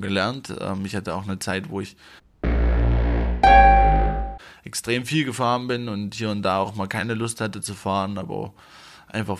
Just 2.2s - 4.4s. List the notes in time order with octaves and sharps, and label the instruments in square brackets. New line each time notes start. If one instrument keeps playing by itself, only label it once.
[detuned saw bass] A#1
[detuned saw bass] G#1 [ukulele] C#5 G5